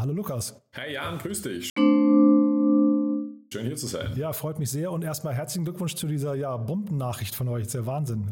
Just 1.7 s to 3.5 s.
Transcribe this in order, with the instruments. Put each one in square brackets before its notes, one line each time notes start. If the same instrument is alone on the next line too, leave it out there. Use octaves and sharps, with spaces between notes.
[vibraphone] A3 C4 D4 C5 D6